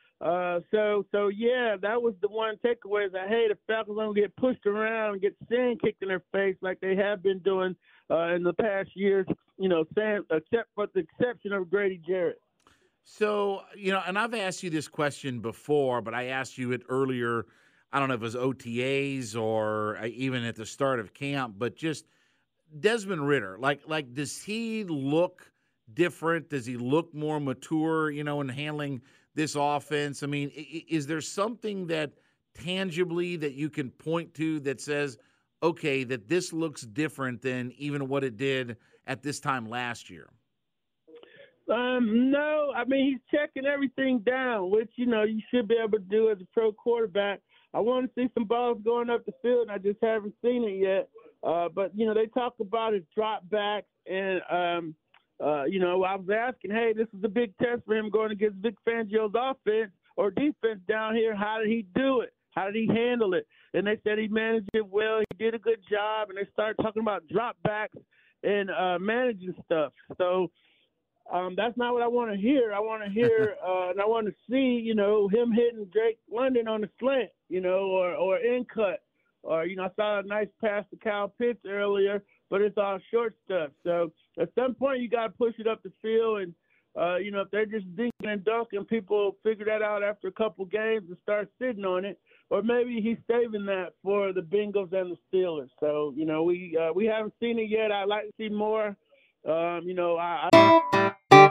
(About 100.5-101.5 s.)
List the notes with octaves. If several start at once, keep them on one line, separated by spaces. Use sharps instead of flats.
A2 G3 E4
A2 G3
D3 G3 G4